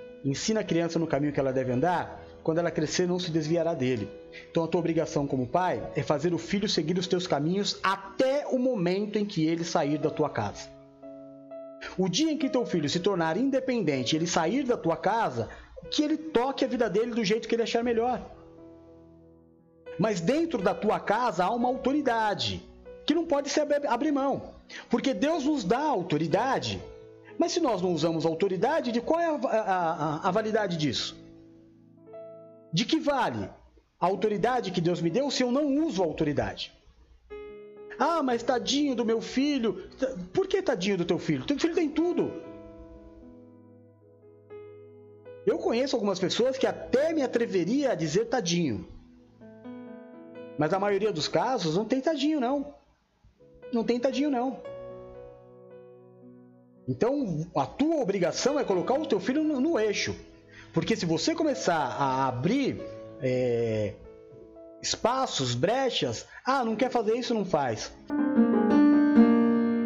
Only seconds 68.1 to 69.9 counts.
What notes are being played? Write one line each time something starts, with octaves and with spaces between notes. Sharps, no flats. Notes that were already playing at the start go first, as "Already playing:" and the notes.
Already playing: D4 D#4
C4
A#3
G#3
D4
D#4
A#3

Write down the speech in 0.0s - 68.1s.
ensina a criança no caminho que ela deve andar. Quando ela crescer, não se desviará dele. Então, a tua obrigação como pai é fazer o filho seguir os teus caminhos até o momento em que ele sair da tua casa. O dia em que teu filho se tornar independente, ele sair da tua casa, que ele toque a vida dele do jeito que ele achar melhor. Mas dentro da tua casa há uma autoridade que não pode se abrir mão. Porque Deus nos dá autoridade. Mas se nós não usamos autoridade, de qual é a, a, a validade disso? De que vale a autoridade que Deus me deu se eu não uso a autoridade? Ah, mas tadinho do meu filho. Por que tadinho do teu filho? Teu filho tem tudo. Eu conheço algumas pessoas que até me atreveria a dizer tadinho. Mas a maioria dos casos não tem tadinho, não. Não tem tadinho, não. Então, a tua obrigação é colocar o teu filho no, no eixo. Porque se você começar a abrir é, espaços, brechas. Ah, não quer fazer isso, não faz.